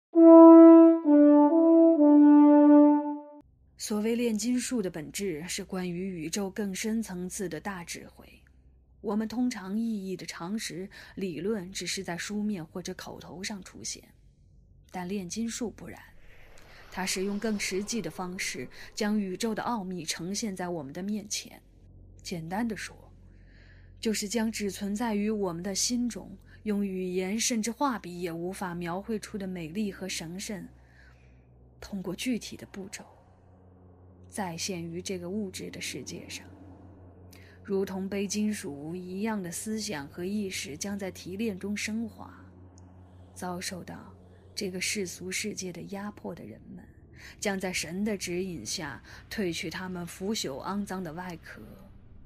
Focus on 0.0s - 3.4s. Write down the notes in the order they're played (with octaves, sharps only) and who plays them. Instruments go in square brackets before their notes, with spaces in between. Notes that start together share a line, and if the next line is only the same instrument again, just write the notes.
[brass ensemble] E4
D4
E4
D4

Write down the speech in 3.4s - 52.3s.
所谓炼金术的本质是关于宇宙更深层次的大智慧，我们通常意义的常识理论只是在书面或者口头上出现，但炼金术不然，它使用更实际的方式将宇宙的奥秘呈现在我们的面前。简单的说。就是将只存在于我们的心中，用语言甚至画笔也无法描绘出的美丽和神圣，通过具体的步骤，再现于这个物质的世界上，如同被金属一样的思想和意识将在提炼中升华。遭受到这个世俗世界的压迫的人们，将在神的指引下褪去他们腐朽肮脏的外壳，